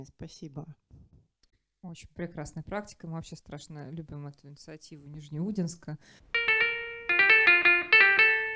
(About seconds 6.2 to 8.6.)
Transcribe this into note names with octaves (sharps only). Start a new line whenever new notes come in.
A#4
A4
A#4
F4
G4
A4
F4
F4
A4
G4
A4